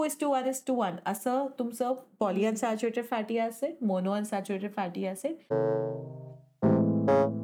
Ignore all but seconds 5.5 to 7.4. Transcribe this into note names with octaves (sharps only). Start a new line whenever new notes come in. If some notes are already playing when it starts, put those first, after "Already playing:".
Already playing: A2 C3 D#3
A2 C3 E3 G#3 C4
C#3